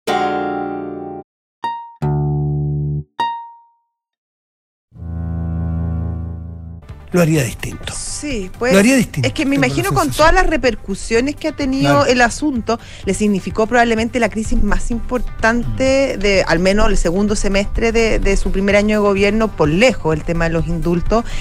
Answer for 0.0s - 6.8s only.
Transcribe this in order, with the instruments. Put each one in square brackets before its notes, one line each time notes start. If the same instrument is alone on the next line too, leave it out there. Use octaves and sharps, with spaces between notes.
[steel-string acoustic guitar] F2 D3 G#3 F#4 G4 F5
[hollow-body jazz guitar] A#5
D2
A#5
[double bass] A1 E2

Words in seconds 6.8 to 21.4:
lo haría distinto. Sí, pues. Lo haría distinto, Es que me imagino con todas las repercusiones que ha tenido Claro. el asunto, le significó probablemente la crisis más importante de, al menos el segundo semestre de, de su primer año de gobierno, por lejos, el tema de los indultos.